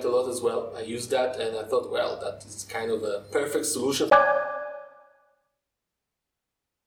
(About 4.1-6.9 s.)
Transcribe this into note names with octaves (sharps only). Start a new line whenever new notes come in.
C#5 D5 G#5 D6 F#6 G#6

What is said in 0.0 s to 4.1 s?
a lot as well. I use that, and I thought, well, that is kind of a perfect solution